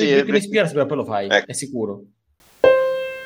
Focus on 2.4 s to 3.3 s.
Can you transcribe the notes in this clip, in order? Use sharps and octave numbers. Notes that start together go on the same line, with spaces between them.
C5